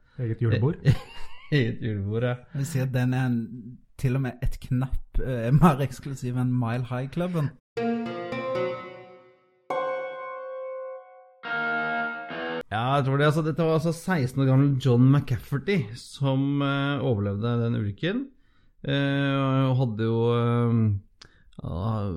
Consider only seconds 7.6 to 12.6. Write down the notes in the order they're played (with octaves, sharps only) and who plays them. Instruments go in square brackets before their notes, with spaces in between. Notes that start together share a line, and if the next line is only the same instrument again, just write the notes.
[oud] A#3
F3
C4
F#3
[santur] C5 F#5 C#6
[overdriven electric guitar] A#3 D#4
E2 E3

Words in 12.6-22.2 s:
Ja, jeg tror det. Altså, dette var altså 16 år gammel John McCafferty som eh, overlevde den ulykken. Eh, og hadde jo eh, ja,